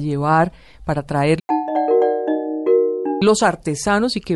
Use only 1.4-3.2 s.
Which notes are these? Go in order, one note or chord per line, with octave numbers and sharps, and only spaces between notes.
D#4 F#5 A5
D#5
D5 F#5
F#4 A#4
D5 F#5
D#4 D#5
F#4 A#4
D4